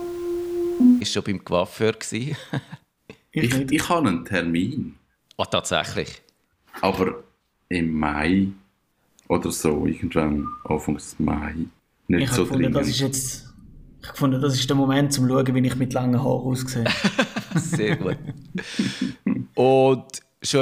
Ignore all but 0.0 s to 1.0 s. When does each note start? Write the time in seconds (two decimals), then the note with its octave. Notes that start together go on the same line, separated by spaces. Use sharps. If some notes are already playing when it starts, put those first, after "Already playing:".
Already playing: F4
0.80 B3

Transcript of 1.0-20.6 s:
ist schon beim Coiffeur gewesen? ich, ich, habe einen Termin. Ah, tatsächlich? Aber im Mai oder so, irgendwann Anfang Mai. Nicht ich so gefunden, das ist jetzt ich fand, das ist der Moment, um zu schauen, wie ich mit langen Haaren aussehe. Sehr gut. Und schon